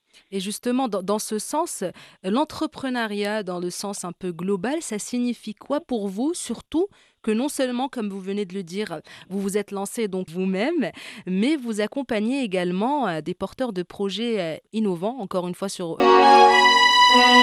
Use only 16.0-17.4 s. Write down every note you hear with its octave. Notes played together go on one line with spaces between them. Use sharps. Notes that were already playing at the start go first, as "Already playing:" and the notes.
Already playing: A#3 C#4 F#4
G#5
B5
B3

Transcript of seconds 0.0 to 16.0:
Et justement, dans, ce sens, l'entrepreneuriat, dans le sens un peu global, ça signifie quoi pour vous, surtout que non seulement, comme vous venez de le dire, vous vous êtes lancé donc vous-même, mais vous accompagnez également euh, des porteurs de projets euh, innovants, encore une fois sur,